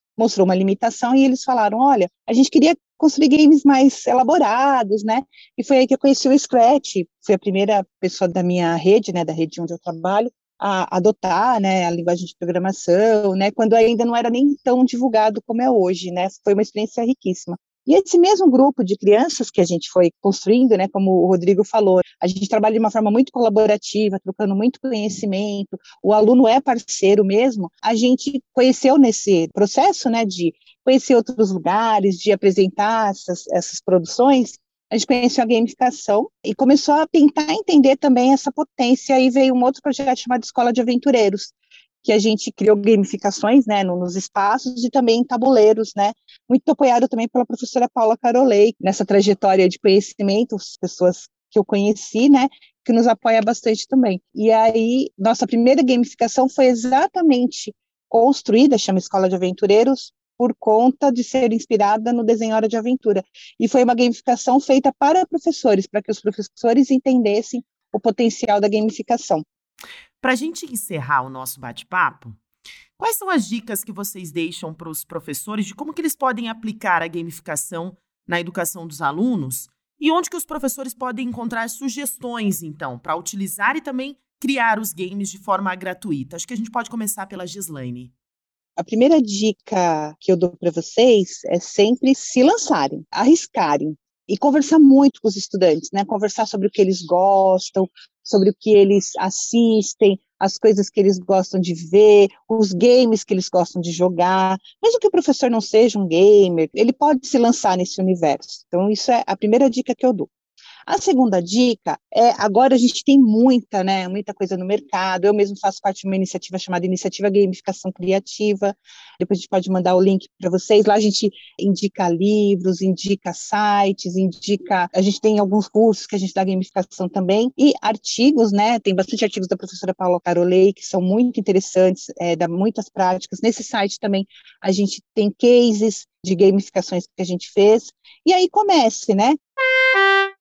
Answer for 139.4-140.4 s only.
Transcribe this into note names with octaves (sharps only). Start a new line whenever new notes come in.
C5
G4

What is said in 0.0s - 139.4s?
mostrou uma limitação e eles falaram, olha, a gente queria construir games mais elaborados, né? E foi aí que eu conheci o Scratch, fui a primeira pessoa da minha rede, né, da rede onde eu trabalho, a adotar, né, a linguagem de programação, né, quando ainda não era nem tão divulgado como é hoje, né? Foi uma experiência riquíssima. E esse mesmo grupo de crianças que a gente foi construindo, né, como o Rodrigo falou, a gente trabalha de uma forma muito colaborativa, trocando muito conhecimento, o aluno é parceiro mesmo, a gente conheceu nesse processo, né, de conhecer outros lugares, de apresentar essas, essas produções, a gente conheceu a gamificação e começou a tentar entender também essa potência. Aí veio um outro projeto chamado Escola de Aventureiros, que a gente criou gamificações, né, nos espaços e também em tabuleiros, né, muito apoiado também pela professora Paula Carolei, nessa trajetória de conhecimento, as pessoas que eu conheci, né, que nos apoia bastante também. E aí, nossa primeira gamificação foi exatamente construída, chama Escola de Aventureiros, por conta de ser inspirada no desenho Hora de Aventura. E foi uma gamificação feita para professores, para que os professores entendessem o potencial da gamificação. Para a gente encerrar o nosso bate-papo, quais são as dicas que vocês deixam para os professores de como que eles podem aplicar a gamificação na educação dos alunos e onde que os professores podem encontrar sugestões, então, para utilizar e também criar os games de forma gratuita? Acho que a gente pode começar pela Gislaine. A primeira dica que eu dou para vocês é sempre se lançarem, arriscarem e conversar muito com os estudantes, né? Conversar sobre o que eles gostam, sobre o que eles assistem, as coisas que eles gostam de ver, os games que eles gostam de jogar. Mesmo que o professor não seja um gamer, ele pode se lançar nesse universo. Então, isso é a primeira dica que eu dou. A segunda dica é, agora a gente tem muita, né, muita coisa no mercado, eu mesmo faço parte de uma iniciativa chamada Iniciativa Gamificação Criativa, depois a gente pode mandar o link para vocês, lá a gente indica livros, indica sites, indica, a gente tem alguns cursos que a gente dá gamificação também, e artigos, né, tem bastante artigos da professora Paula Carolei, que são muito interessantes, é, dá muitas práticas, nesse site também a gente tem cases, de gamificações que a gente fez. E aí comece, né?